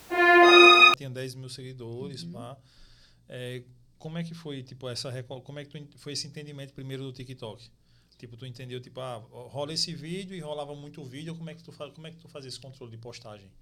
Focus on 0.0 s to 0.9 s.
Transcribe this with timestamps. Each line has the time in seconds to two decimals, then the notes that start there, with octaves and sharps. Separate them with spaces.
0.14 F4
0.46 D#6